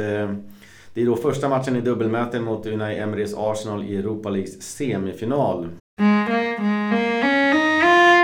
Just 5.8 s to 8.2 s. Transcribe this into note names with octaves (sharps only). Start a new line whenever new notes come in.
G#3
A#3
G#3
A#3
C#4
D#4
F4